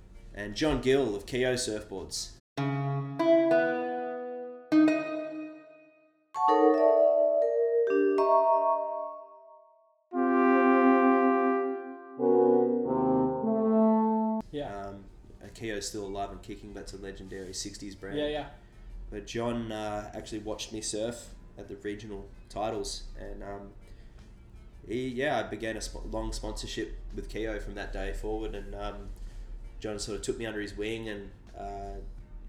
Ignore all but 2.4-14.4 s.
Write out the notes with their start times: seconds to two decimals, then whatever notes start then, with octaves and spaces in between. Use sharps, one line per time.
2.57 C#3
3.19 E4
3.51 B3
4.72 D#4
4.88 D#5
6.35 F#5 A5 C#6
6.48 D#4 A4 A#4 C#5 F#5
6.74 D5 E5
7.42 A#4
7.87 D4 G4
8.18 D#5 E5 A#5 C#6
10.14 C4 F4 G4
12.19 C3 B3 C#4 F#4 A#4
12.85 D#2 C3 C4
13.43 A3